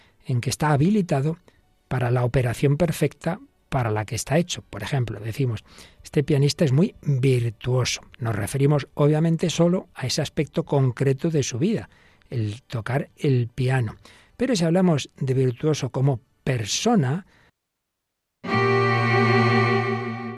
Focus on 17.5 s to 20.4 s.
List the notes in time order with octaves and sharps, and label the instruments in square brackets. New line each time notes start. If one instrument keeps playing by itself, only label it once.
[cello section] A#2 F#4 G4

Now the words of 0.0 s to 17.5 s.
en que está habilitado para la operación perfecta para la que está hecho. Por ejemplo, decimos, este pianista es muy virtuoso. Nos referimos obviamente solo a ese aspecto concreto de su vida, el tocar el piano. Pero si hablamos de virtuoso como persona,